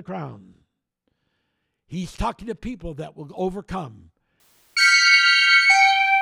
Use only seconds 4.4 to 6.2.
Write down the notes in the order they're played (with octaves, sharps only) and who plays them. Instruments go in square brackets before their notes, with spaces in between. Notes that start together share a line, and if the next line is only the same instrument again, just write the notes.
[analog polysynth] F6 G6 B6 [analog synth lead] C#7
[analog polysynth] G5